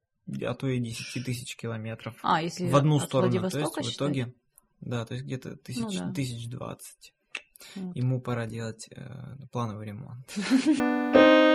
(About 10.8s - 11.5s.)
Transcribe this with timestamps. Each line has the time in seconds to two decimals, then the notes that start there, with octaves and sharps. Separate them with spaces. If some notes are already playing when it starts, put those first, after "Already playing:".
Already playing: B3 D4
11.15 C4 D#4